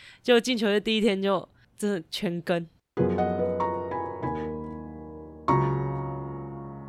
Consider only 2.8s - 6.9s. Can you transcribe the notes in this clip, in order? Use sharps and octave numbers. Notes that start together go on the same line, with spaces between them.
F#2 F3 B3 G#4 B4
D#5 F#5
B4 D#5
A#5 C#6
G#5 B5
D#2 D#3 A#3 G#5 B5
C#2 C#3 F#3 A#5 C#6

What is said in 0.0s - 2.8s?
就进球队第一天就真的全跟